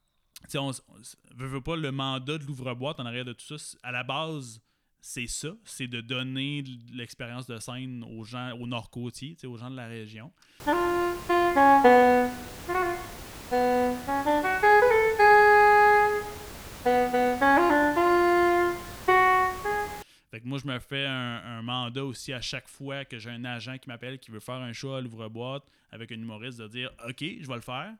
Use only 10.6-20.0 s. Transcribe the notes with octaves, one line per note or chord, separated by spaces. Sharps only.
D4
F4
F4
C#4
B3
F4
F#4
F4
B3
C#4
D4
F#4
G#4
B4
A4
G#4
B3
B3
C#4
F4
D4
F4
F#4
G#4